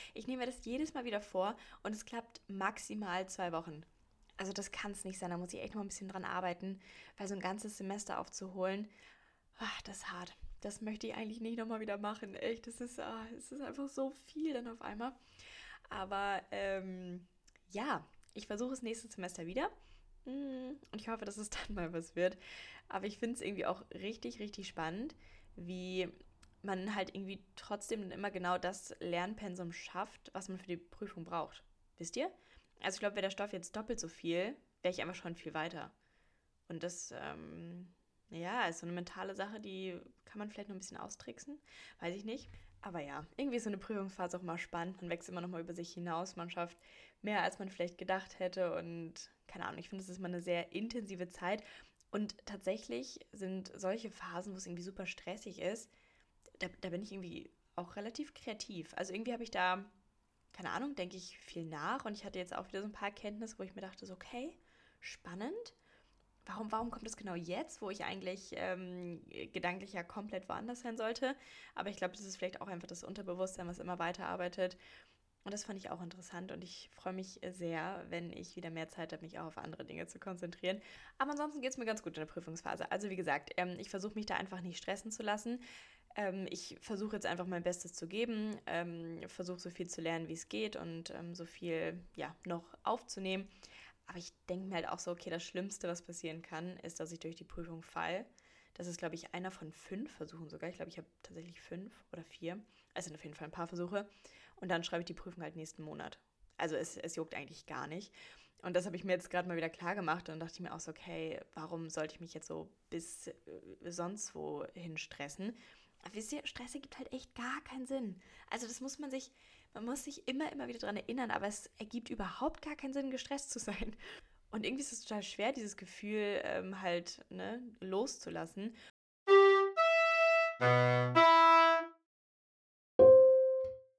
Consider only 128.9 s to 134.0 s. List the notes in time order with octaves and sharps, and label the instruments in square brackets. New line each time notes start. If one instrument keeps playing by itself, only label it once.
[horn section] G4
E5
B2
E4
[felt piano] C5